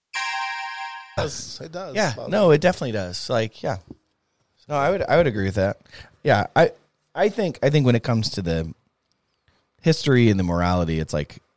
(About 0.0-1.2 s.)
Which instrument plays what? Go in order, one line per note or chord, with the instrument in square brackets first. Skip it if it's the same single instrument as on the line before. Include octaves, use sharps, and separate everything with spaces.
[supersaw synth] G5 A#5 C6 G#6 D7 E7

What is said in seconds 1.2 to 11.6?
does. It does. Yeah, bother no, it definitely does. Like, yeah. No, I would I would agree with that. Yeah, I I think I think when it comes to the history and the morality, it's like